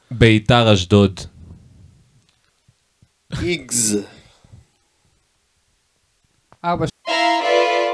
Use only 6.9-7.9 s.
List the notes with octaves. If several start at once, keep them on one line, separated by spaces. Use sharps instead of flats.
E4 E5 F5 A#5 C6
F4 A4 B4 D5 E5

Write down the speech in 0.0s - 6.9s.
ביתר אשדוד. איגז. 4-2